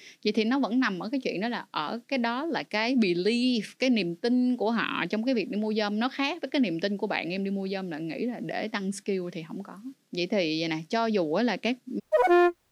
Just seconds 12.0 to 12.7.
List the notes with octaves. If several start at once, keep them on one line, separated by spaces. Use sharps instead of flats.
D#5
B4
F#5
F4